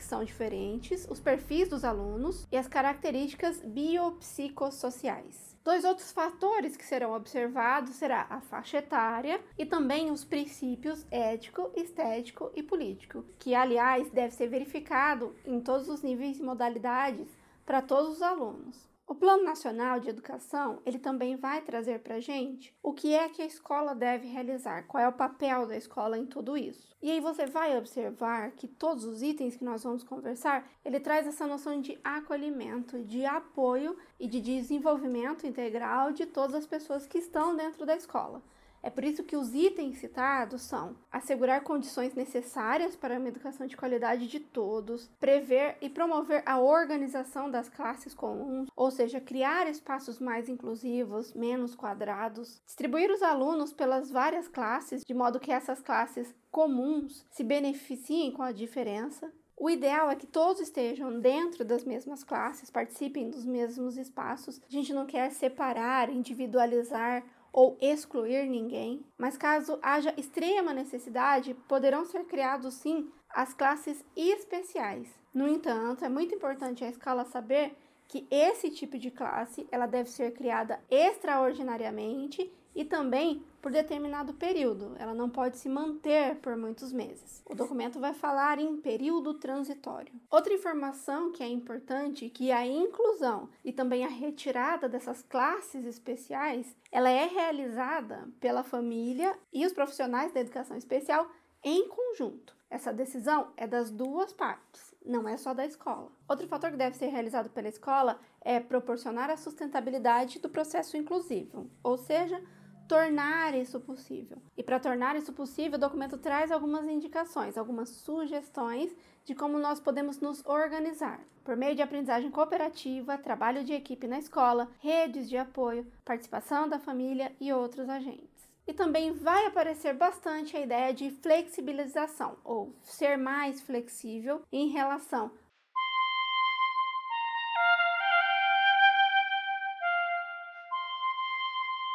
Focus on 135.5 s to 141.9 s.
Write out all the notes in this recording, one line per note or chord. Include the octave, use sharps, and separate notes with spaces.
C6
A#5
A#5
F5
F5
G5
F5
G5
F5
C6
C6
C6